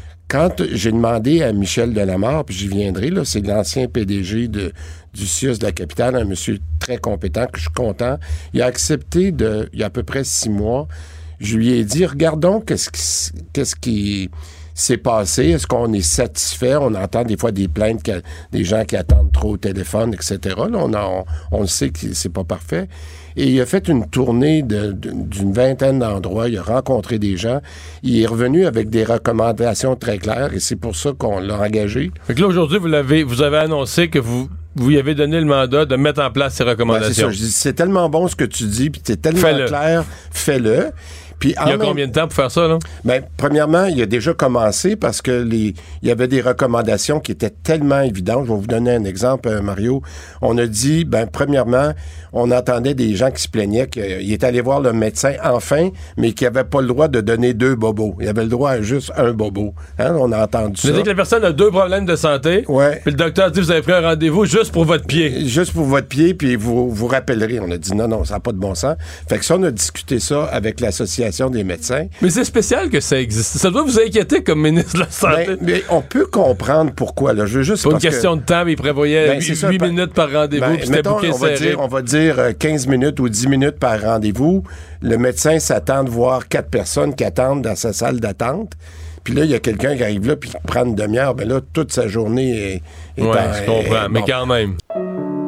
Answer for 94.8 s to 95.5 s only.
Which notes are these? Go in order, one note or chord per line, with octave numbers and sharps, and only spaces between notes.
E5
F#3 D#5
D3